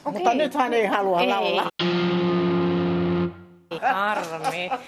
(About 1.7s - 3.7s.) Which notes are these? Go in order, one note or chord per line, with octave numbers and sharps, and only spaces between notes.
F#2 F3